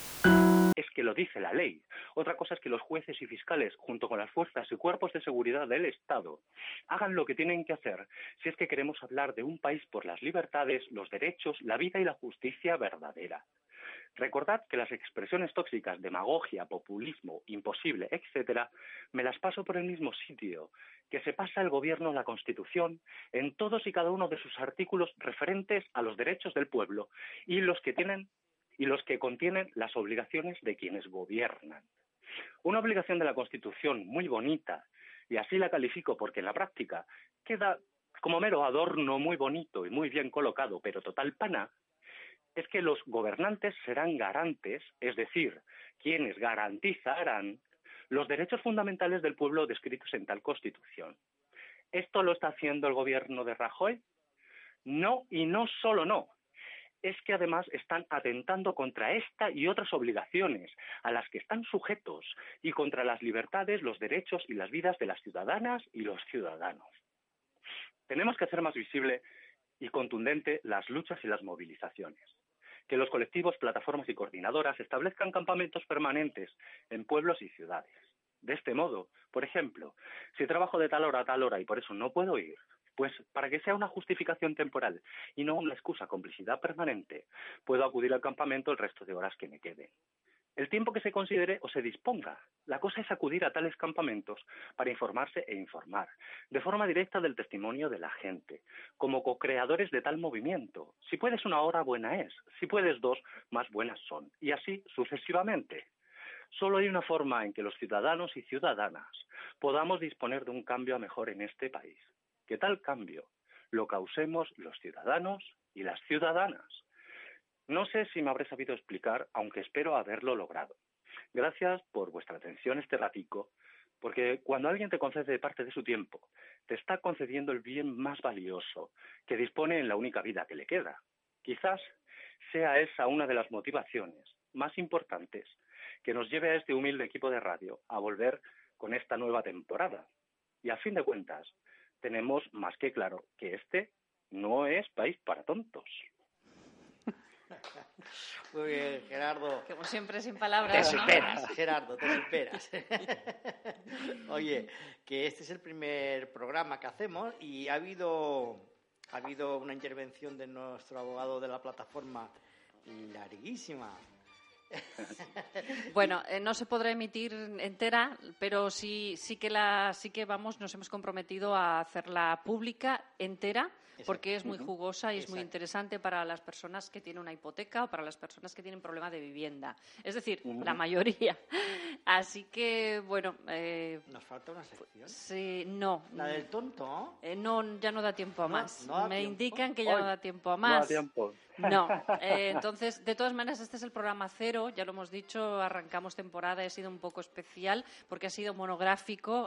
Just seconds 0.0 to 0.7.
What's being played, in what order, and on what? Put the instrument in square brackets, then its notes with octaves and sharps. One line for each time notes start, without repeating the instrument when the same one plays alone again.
[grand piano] F#3 E4 F#6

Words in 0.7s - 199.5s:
es que lo dice la ley. Otra cosa es que los jueces y fiscales, junto con las fuerzas y cuerpos de seguridad del Estado, hagan lo que tienen que hacer si es que queremos hablar de un país por las libertades, los derechos, la vida y la justicia verdadera. Recordad que las expresiones tóxicas, demagogia, populismo, imposible, etcétera, me las paso por el mismo sitio, que se pasa el gobierno la Constitución en todos y cada uno de sus artículos referentes a los derechos del pueblo y los que tienen y los que contienen las obligaciones de quienes gobiernan. Una obligación de la Constitución muy bonita, y así la califico porque en la práctica queda como mero adorno muy bonito y muy bien colocado, pero total pana, es que los gobernantes serán garantes, es decir, quienes garantizarán los derechos fundamentales del pueblo descritos en tal Constitución. ¿Esto lo está haciendo el gobierno de Rajoy? No, y no solo no. Es que además están atentando contra esta y otras obligaciones a las que están sujetos y contra las libertades, los derechos y las vidas de las ciudadanas y los ciudadanos. Tenemos que hacer más visible y contundente las luchas y las movilizaciones. Que los colectivos, plataformas y coordinadoras establezcan campamentos permanentes en pueblos y ciudades. De este modo, por ejemplo, si trabajo de tal hora a tal hora y por eso no puedo ir, pues para que sea una justificación temporal y no una excusa complicidad permanente, puedo acudir al campamento el resto de horas que me queden. El tiempo que se considere o se disponga. La cosa es acudir a tales campamentos para informarse e informar, de forma directa del testimonio de la gente, como co-creadores de tal movimiento. Si puedes una hora, buena es. Si puedes dos, más buenas son. Y así sucesivamente. Solo hay una forma en que los ciudadanos y ciudadanas podamos disponer de un cambio a mejor en este país. Que tal cambio lo causemos los ciudadanos y las ciudadanas. No sé si me habré sabido explicar, aunque espero haberlo logrado. Gracias por vuestra atención este ratico, porque cuando alguien te concede parte de su tiempo, te está concediendo el bien más valioso que dispone en la única vida que le queda. Quizás sea esa una de las motivaciones más importantes que nos lleve a este humilde equipo de radio a volver con esta nueva temporada. Y a fin de cuentas, tenemos más que claro que este no es país para tontos. Muy bien, Gerardo. Como siempre, sin palabras. Te ¿no? superas, Gerardo, te superas. Oye, que este es el primer programa que hacemos y ha habido, ha habido una intervención de nuestro abogado de la plataforma larguísima. Bueno, eh, no se podrá emitir entera, pero sí, sí que la, sí que vamos, nos hemos comprometido a hacerla pública entera, porque es muy jugosa y es muy interesante para las personas que tienen una hipoteca o para las personas que tienen problema de vivienda. Es decir, la mayoría. Así que, bueno, eh, Nos falta una sección. sí, no. La del tonto. Eh, no, ya no da tiempo a más. no Me tiempo. indican que ya no da tiempo a no da más. tiempo. No. Eh, entonces, de todas maneras, este es el programa cero, ya lo hemos dicho, arrancamos temporada, ha sido un poco especial porque ha sido monográfico